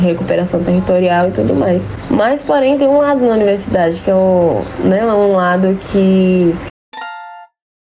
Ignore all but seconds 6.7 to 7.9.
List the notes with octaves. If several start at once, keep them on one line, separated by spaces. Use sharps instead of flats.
F5 A5 A#5